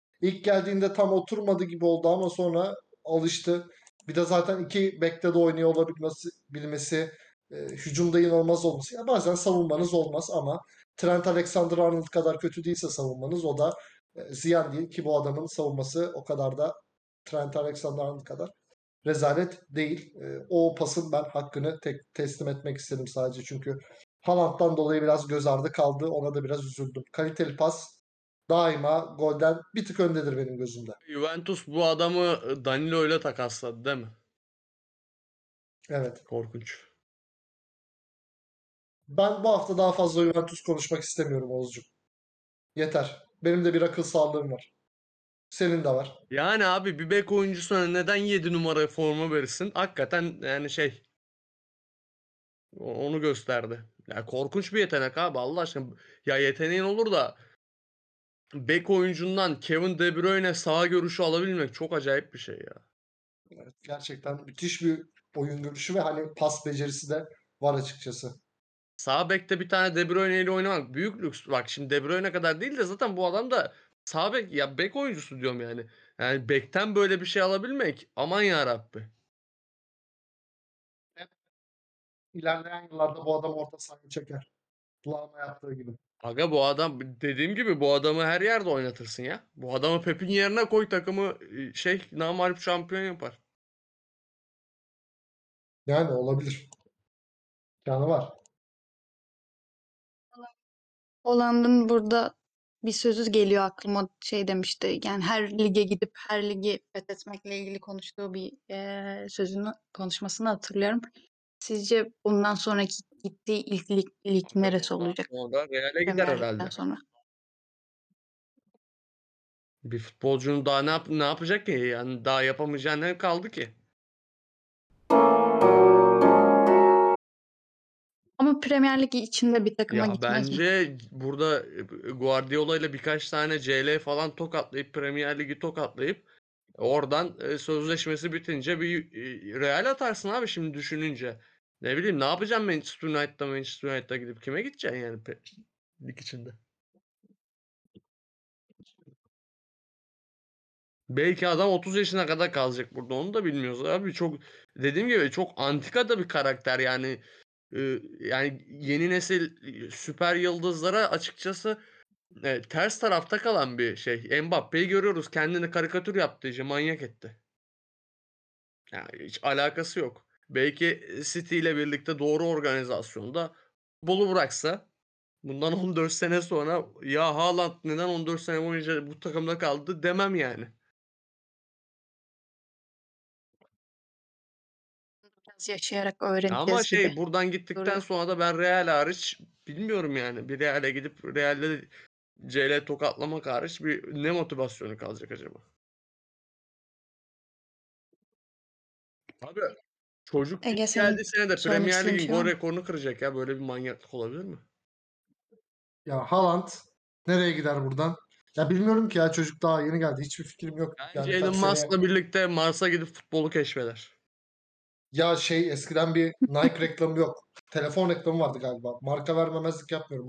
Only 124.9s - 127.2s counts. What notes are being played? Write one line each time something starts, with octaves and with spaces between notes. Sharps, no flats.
E3 A3 A#3 C#4
A#2 F#3 G4
F3 G#3 C#4
F#4 E5 A#5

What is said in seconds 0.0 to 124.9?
İlk geldiğinde tam oturmadı gibi oldu ama sonra alıştı. Bir de zaten iki bekte de oynuyor olabilmesi bilmesi, e, hücumda inanılmaz olması. Ya bazen savunmanız olmaz ama Trent Alexander-Arnold kadar kötü değilse savunmanız o da e, ziyan değil ki bu adamın savunması o kadar da Trent Alexander-Arnold kadar rezalet değil. E, o pasın ben hakkını tek teslim etmek istedim sadece çünkü Haaland'dan dolayı biraz göz ardı kaldı. Ona da biraz üzüldüm. Kaliteli pas daima golden bir tık öndedir benim gözümde. Juventus bu adamı e, Danilo ile takasladı değil mi? Evet. Korkunç. Ben bu hafta daha fazla Juventus konuşmak istemiyorum Oğuzcuğum. Yeter. Benim de bir akıl sağlığım var. Senin de var. Yani abi bir bek oyuncusuna neden 7 numara forma verirsin? Hakikaten yani şey onu gösterdi. Ya korkunç bir yetenek abi Allah aşkına. Ya yeteneğin olur da bek oyuncundan Kevin De Bruyne sağ görüşü alabilmek çok acayip bir şey ya. Evet, gerçekten müthiş bir oyun görüşü ve hani pas becerisi de var açıkçası. sağ bekte bir tane De Bruyne ile oynamak büyük lüks. Bak şimdi De Bruyne kadar değil de zaten bu adam da sağ bek ya bek oyuncusu diyorum yani. Yani bekten böyle bir şey alabilmek aman ya Rabbi. İlerleyen yıllarda bu adam orta sahaya çeker. Lama yaptığı gibi. Aga bu adam dediğim gibi bu adamı her yerde oynatırsın ya. Bu adamı Pep'in yerine koy takımı e, şey namalip şampiyon yapar. Yani olabilir. Yani var. Hollanda'nın burada bir sözü geliyor aklıma şey demişti. Yani her lige gidip her ligi fethetmekle ilgili konuştuğu bir eee, sözünü konuşmasını hatırlıyorum. Sizce bundan sonraki gittiği ilk lig, lig neresi olacak? Sonra Real'e gider Premier Lig'den herhalde. sonra. Bir futbolcunun daha ne, yap ne yapacak ki? Yani daha yapamayacağı ne kaldı ki?